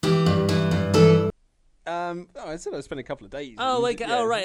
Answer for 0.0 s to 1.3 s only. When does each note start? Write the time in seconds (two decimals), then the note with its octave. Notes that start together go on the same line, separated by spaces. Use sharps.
0.03 E3 G4
0.26 G2
0.49 E3
0.71 G2
0.94 E3 A4